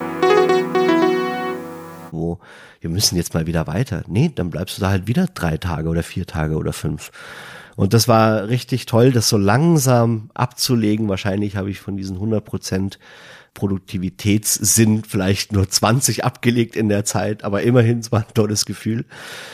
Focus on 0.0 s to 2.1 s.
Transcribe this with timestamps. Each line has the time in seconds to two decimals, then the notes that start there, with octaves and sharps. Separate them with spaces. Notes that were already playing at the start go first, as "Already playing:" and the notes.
Already playing: F#2 E3 B3
0.23 F#4
0.30 G#4
0.37 F#4
0.49 F#4
0.75 F#4
0.88 E4
1.02 F#4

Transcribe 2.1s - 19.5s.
wo wir müssen jetzt mal wieder weiter. Nee, dann bleibst du da halt wieder drei Tage oder vier Tage oder fünf. Und das war richtig toll, das so langsam abzulegen. Wahrscheinlich habe ich von diesen 100 Prozent Produktivitätssinn vielleicht nur 20 abgelegt in der Zeit, aber immerhin war ein tolles Gefühl